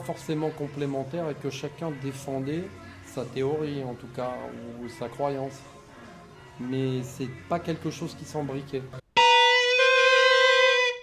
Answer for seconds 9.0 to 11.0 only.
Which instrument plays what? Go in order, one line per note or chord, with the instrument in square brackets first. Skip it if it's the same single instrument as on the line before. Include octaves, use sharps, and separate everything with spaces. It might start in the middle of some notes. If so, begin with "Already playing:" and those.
[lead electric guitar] B4 [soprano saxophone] A#5
[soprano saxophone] C5